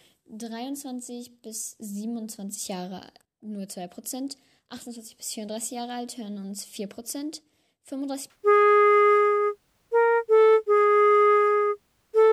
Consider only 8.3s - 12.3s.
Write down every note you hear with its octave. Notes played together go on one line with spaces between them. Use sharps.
G#4
A#4
A4
G#4
A4